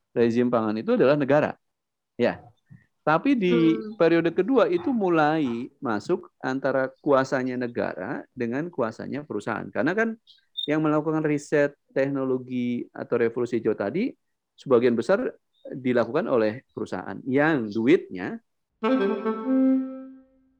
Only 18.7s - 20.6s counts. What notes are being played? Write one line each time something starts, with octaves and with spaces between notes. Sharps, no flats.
A3
C4
G3
A3
A3
C4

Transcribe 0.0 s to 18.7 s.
rezim pangan itu adalah negara. Ya. Tapi di Hmm. periode kedua itu mulai masuk antara kuasanya negara dengan kuasanya perusahaan. Karena kan yang melakukan riset teknologi atau revolusi hijau tadi sebagian besar dilakukan oleh perusahaan yang duitnya